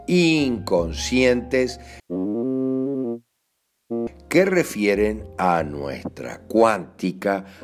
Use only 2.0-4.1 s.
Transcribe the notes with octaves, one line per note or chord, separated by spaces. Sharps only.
F2
F#2
G#2
A#2
C3
C#3
C3
A#2
A#2